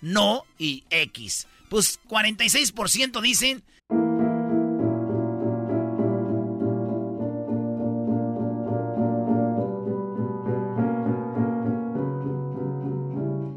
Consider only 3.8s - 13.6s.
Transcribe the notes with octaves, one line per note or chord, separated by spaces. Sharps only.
E3 A#3 E4
E3 A#3 E4
E3 A#3 E4
A#2 F#3 C#4 E4
A#2 F#3 C#4 E4
A#2 F#3 C#4 E4
A#2 F#3 C#4 E4
A#2 G3 C#4 E4
A#2 G3 C#4 E4
A#2 G3 C#4 E4
A#2 G3 C#4 E4
A#2 A#3 D4
A#2 A#3 D4
A#2 A#3 D4
A#2 A#3 D4
A#2 F#3 A#3 D4
A#2 F#3 A#3 D4
A#2 F#3 A#3 D4
A#2 F#3 A#3 D4
B2 G3 B3
B2 G3 B3
B2 G3 B3
B2 G3 B3
B2 A#3 C#4
B2 A#3 C#4
B2 A#3 C#4
B2 A#3 C#4
C#3 F#3 B3
C#3 F#3 B3
C#3 F#3 B3
C#3 F#3 B3
C#3 G3 C#4 E4